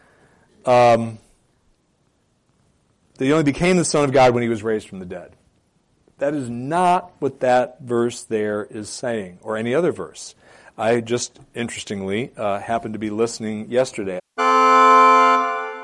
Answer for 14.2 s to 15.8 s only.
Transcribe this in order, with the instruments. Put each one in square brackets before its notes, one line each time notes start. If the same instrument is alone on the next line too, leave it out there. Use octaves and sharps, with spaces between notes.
[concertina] C4 A4 F5 D6 F#6